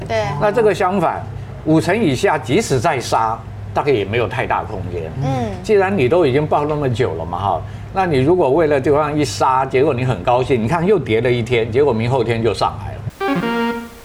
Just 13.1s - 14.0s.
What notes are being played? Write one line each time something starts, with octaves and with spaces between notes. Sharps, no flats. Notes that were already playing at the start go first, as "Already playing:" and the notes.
G4
C#4
F3
A#3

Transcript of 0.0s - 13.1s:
对。那这个相反。五成以下，即使再杀，大概也没有太大空间。嗯，既然你都已经报那么久了嘛，哈，那你如果为了这样一杀，结果你很高兴，你看又跌了一天，结果明后天就上来了。